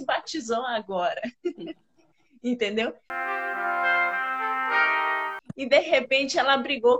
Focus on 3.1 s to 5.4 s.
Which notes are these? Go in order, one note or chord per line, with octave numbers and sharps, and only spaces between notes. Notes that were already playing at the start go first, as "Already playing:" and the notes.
Already playing: C4 F4
G4
G3 C4 F4
C5
C4 G4
A4
A3 D#4 G4 A#4